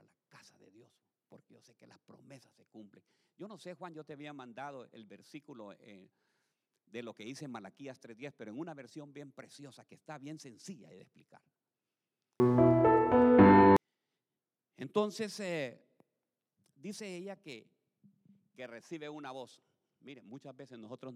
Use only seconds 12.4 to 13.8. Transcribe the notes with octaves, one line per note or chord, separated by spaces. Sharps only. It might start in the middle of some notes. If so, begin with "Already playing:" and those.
Already playing: B2
E4
A4
B3
G2